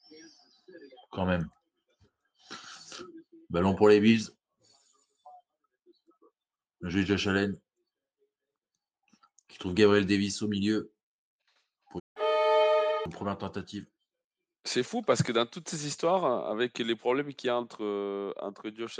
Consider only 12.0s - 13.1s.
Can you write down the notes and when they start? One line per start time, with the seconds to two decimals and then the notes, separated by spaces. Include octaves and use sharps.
12.19 A4 D#5